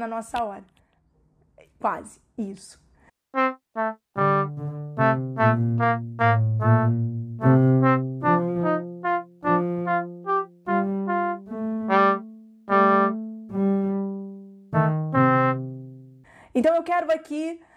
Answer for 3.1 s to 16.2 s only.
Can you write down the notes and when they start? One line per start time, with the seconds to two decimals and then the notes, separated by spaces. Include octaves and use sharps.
3.35 C4
3.77 A3
4.17 D3 G3
4.58 D3
4.98 C3 A3
5.39 A#2 A3
5.80 A#3
6.20 A2 A#3
6.61 A#2 A3
7.41 C3 A3
7.83 C4
8.24 F3 D4
8.64 D#4
9.04 F4
9.45 F3 D4
9.86 F4
10.27 G4
10.67 G3 F4
11.08 F4
11.48 A3
11.90 G3
12.70 G3 A3
13.51 G3
14.73 D#3 A3
15.14 C3 C4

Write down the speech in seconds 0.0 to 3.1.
na nossa hora. Quase, isso.